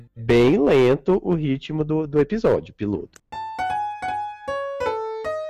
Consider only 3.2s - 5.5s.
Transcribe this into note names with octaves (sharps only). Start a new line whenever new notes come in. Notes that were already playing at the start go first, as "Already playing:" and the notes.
A5
F#5
G#5
F#5
G#5
C#5
B4
A4
D#5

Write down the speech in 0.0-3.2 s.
bem lento o ritmo do, do episódio piloto.